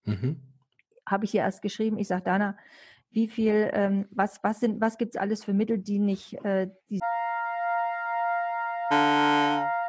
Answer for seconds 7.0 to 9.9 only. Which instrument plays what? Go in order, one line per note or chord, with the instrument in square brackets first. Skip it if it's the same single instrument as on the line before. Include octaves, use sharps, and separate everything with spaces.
[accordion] F5 A#5
[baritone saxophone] D3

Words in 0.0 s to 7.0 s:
Mhm. Habe ich ihr erst geschrieben, ich sage, Dana, wie viel, ähm, was, was sind, was gibt's alles für Mittel, die nicht, äh, die